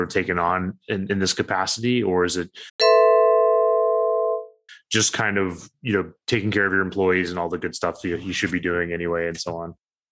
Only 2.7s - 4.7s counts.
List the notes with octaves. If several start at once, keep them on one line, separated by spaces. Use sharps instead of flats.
A4 B4 E5 C6